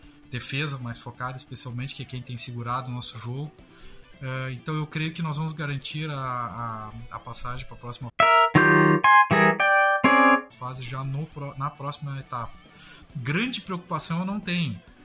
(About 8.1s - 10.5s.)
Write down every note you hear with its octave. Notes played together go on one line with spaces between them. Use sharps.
A#4 E5
D#3 F#3 F4 G4 G6
G#5 C6
E3 G3 G#4 A#4
D5 G5
C4 C#4 G#4 D5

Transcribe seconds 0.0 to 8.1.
Defesa mais focada, especialmente, que é quem tem segurado o nosso jogo. Uh, então eu creio que nós vamos garantir a, a, a passagem para a próxima